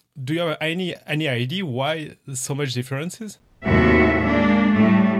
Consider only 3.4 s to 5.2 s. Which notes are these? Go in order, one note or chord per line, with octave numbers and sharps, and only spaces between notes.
D#2 A2 C3 F#3 F#4 E5
G#3 A#3 D4
A2 G3 A3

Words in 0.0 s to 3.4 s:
do you have any any idea why so much differences?